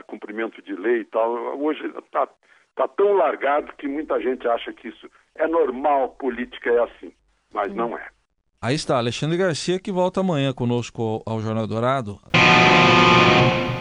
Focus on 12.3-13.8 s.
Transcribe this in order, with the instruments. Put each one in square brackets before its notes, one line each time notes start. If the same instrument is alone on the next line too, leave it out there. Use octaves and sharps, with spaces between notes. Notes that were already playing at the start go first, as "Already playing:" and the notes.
[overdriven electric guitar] B2 F3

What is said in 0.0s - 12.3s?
cumprimento de lei e tal. Hoje está tá tão largado que muita gente acha que isso é normal, política é assim, mas não é. Aí está, Alexandre Garcia, que volta amanhã conosco ao Jornal Dourado.